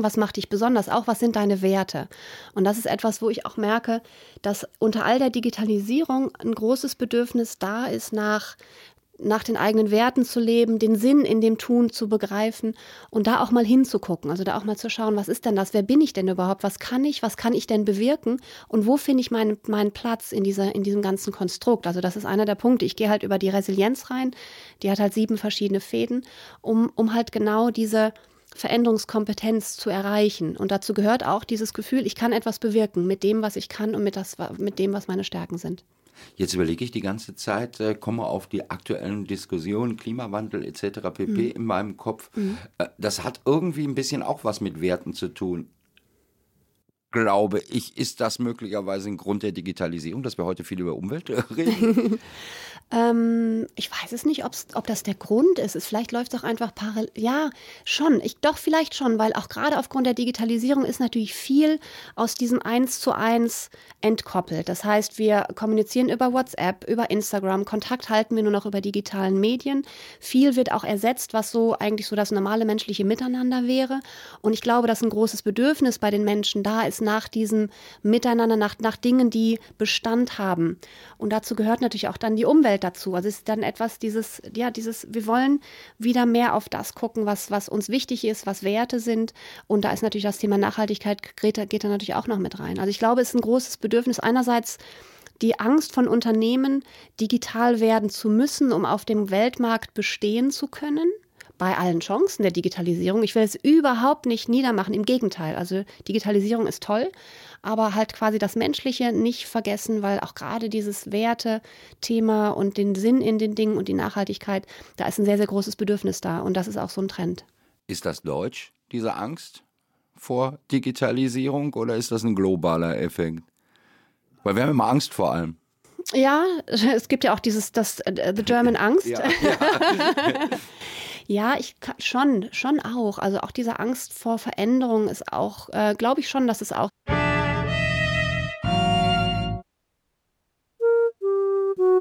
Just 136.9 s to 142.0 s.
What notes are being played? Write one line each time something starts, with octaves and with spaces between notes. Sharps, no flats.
E1 D2 F3 D4 G#4 E5
D#5 E5
A1 G#2 E3 F#3 F5 F6
A#4
G4
F#4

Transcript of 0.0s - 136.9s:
Was macht dich besonders? Auch was sind deine Werte? Und das ist etwas, wo ich auch merke, dass unter all der Digitalisierung ein großes Bedürfnis da ist nach nach den eigenen Werten zu leben, den Sinn in dem Tun zu begreifen und da auch mal hinzugucken, also da auch mal zu schauen, was ist denn das, wer bin ich denn überhaupt, was kann ich, was kann ich denn bewirken und wo finde ich meinen, meinen Platz in, dieser, in diesem ganzen Konstrukt. Also das ist einer der Punkte. Ich gehe halt über die Resilienz rein, die hat halt sieben verschiedene Fäden, um, um halt genau diese Veränderungskompetenz zu erreichen. Und dazu gehört auch dieses Gefühl, ich kann etwas bewirken mit dem, was ich kann und mit, das, mit dem, was meine Stärken sind. Jetzt überlege ich die ganze Zeit, äh, komme auf die aktuellen Diskussionen, Klimawandel etc. pp. Mhm. in meinem Kopf. Mhm. Äh, das hat irgendwie ein bisschen auch was mit Werten zu tun. Glaube ich, ist das möglicherweise ein Grund der Digitalisierung, dass wir heute viel über Umwelt reden? Ähm, ich weiß es nicht, ob's, ob das der Grund ist. Vielleicht läuft es auch einfach parallel. Ja, schon. Ich, doch, vielleicht schon, weil auch gerade aufgrund der Digitalisierung ist natürlich viel aus diesem Eins zu eins entkoppelt. Das heißt, wir kommunizieren über WhatsApp, über Instagram, Kontakt halten wir nur noch über digitalen Medien. Viel wird auch ersetzt, was so eigentlich so das normale menschliche Miteinander wäre. Und ich glaube, dass ein großes Bedürfnis bei den Menschen da ist nach diesem Miteinander, nach, nach Dingen, die Bestand haben. Und dazu gehört natürlich auch dann die Umwelt Umfeld dazu. Also es ist dann etwas dieses, ja, dieses, wir wollen wieder mehr auf das gucken, was, was uns wichtig ist, was Werte sind. Und da ist natürlich das Thema Nachhaltigkeit, Greta, geht da natürlich auch noch mit rein. Also ich glaube, es ist ein großes Bedürfnis einerseits, die Angst von Unternehmen, digital werden zu müssen, um auf dem Weltmarkt bestehen zu können bei allen Chancen der Digitalisierung. Ich will es überhaupt nicht niedermachen, im Gegenteil. Also Digitalisierung ist toll, aber halt quasi das Menschliche nicht vergessen, weil auch gerade dieses Werte-Thema und den Sinn in den Dingen und die Nachhaltigkeit, da ist ein sehr, sehr großes Bedürfnis da und das ist auch so ein Trend. Ist das deutsch, diese Angst vor Digitalisierung oder ist das ein globaler Effekt? Weil wir haben immer Angst vor allem. Ja, es gibt ja auch dieses, das uh, The German Angst. Ja, ja. Ja, ich kann, schon, schon auch. Also auch diese Angst vor Veränderung ist auch, äh, glaube ich schon, dass es auch